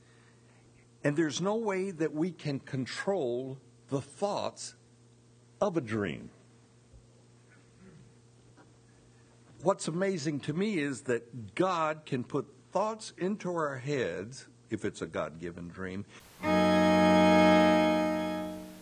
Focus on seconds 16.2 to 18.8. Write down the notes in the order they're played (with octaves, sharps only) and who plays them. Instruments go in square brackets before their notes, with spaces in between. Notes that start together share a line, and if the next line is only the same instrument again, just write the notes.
[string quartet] F#2 A#3 D#4 A4 G#5 G#6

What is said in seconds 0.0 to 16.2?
And there's no way that we can control the thoughts of a dream. what's amazing to me is that God can put thoughts into our heads, if it's a God given dream,